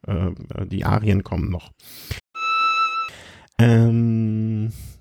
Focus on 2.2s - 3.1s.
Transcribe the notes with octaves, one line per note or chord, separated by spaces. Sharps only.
E6